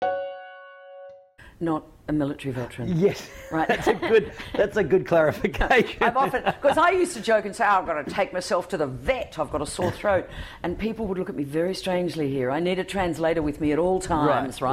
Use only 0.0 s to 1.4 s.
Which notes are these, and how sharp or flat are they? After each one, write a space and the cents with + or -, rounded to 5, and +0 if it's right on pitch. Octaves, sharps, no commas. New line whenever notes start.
C#5 +0 F#5 +0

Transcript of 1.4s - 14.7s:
not a military veteran. Yes, right. That's a good. That's a good clarification. I've often because I used to joke and say, oh, "I've got to take myself to the vet. I've got a sore throat," and people would look at me very strangely here. I need a translator with me at all times, right?